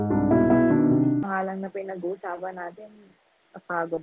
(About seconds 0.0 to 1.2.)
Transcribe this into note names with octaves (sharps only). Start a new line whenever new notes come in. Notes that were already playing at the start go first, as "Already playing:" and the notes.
Already playing: G#2
C2 D4
B2 E4
B2 E4
D#3 D4
C3